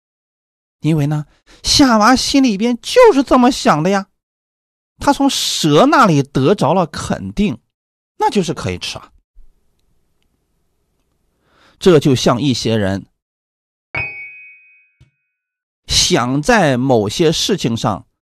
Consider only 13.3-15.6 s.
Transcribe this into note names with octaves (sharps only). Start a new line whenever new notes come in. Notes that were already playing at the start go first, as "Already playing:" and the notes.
C#7 D#7